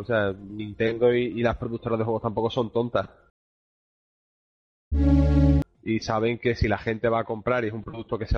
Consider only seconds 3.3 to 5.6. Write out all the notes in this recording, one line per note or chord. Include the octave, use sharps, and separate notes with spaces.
D2 D3 C#4